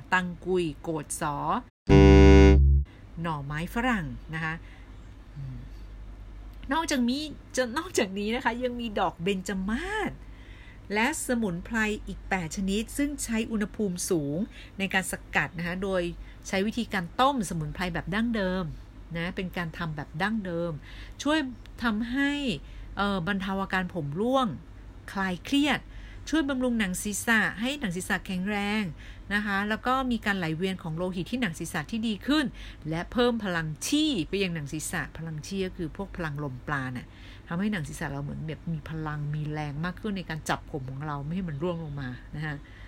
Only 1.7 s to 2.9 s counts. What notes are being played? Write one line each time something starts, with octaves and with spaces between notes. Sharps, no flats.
C#2 G2